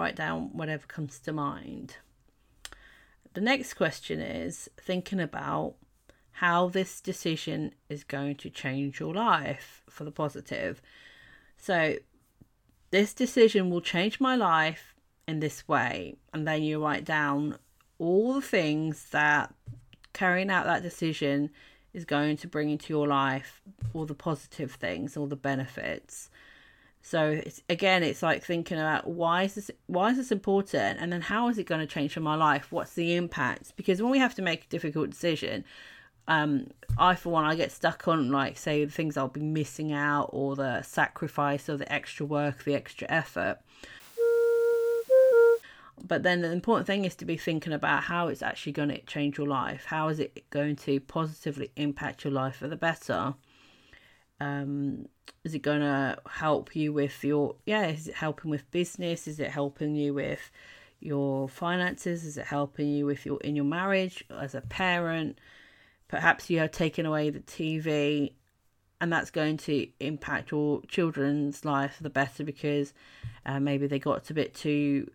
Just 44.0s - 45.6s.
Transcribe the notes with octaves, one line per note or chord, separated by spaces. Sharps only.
A#4
C5
A#4